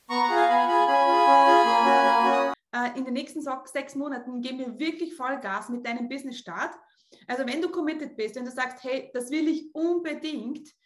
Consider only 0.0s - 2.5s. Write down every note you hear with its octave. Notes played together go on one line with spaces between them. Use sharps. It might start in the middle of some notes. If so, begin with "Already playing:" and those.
B3 A#5 C#6
F#5 A#5
F4 G#4
F5 G#5
B3 G#5 B5
F4 G#4 G#5 B5
C#4 G#5 B5
F4 G#4
C#4
F4 G#4
A#3
C#4 F#4
A#3
C#4 F#4
D#6